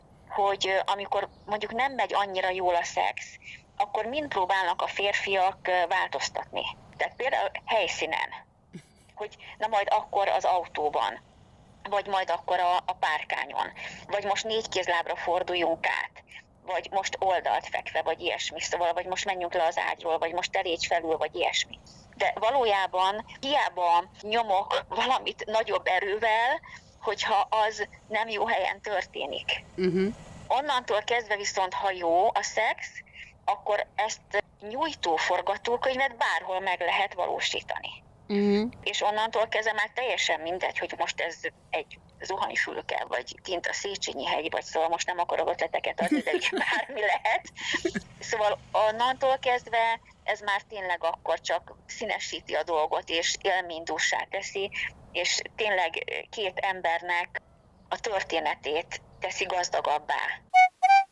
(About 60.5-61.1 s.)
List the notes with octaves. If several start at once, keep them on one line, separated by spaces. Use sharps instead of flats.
F#5
F#5
G5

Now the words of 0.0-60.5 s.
hogy amikor mondjuk nem megy annyira jól a szex, akkor mind próbálnak a férfiak változtatni. Tehát például helyszínen, hogy na majd akkor az autóban, vagy majd akkor a, a párkányon, vagy most négy kézlábra forduljunk át, vagy most oldalt fekve, vagy ilyesmi, szóval, vagy most menjünk le az ágyról, vagy most telégy felül, vagy ilyesmi. De valójában hiába nyomok valamit nagyobb erővel, hogyha az nem jó helyen történik. Uh-huh. Onnantól kezdve viszont, ha jó a szex, akkor ezt nyújtó forgatókönyvet bárhol meg lehet valósítani. Uh-huh. És onnantól kezdve már teljesen mindegy, hogy most ez egy zuhanyfülke, vagy kint a Széchenyi hegy, vagy szóval most nem akarok ötleteket adni, de bármi lehet. Szóval onnantól kezdve ez már tényleg akkor csak színesíti a dolgot, és élménydúsá teszi, és tényleg két embernek a történetét teszi gazdagabbá.